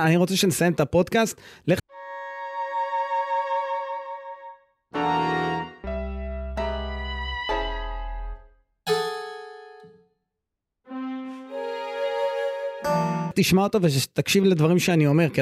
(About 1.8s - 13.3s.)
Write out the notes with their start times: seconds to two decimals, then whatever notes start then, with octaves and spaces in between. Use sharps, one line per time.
1.94 C#5 A#5
4.94 B1 E2 A#3 D4 F#4 A4 F#5 A#5
5.84 C2 G3 E5
6.57 G#3 B3 G4 E5 A#5 B5
7.49 E1 C#4 E4 G#4 C5 G#5 A5
8.87 G#4 A4 F#5 G#5
10.88 C4
11.50 G#4 A#4 C#5
12.85 E3 F#3 A#3 D4